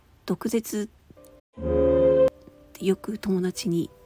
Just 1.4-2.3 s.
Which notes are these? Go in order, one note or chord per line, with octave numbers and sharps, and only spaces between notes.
D#2 C#3 F3 C5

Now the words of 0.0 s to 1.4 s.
毒舌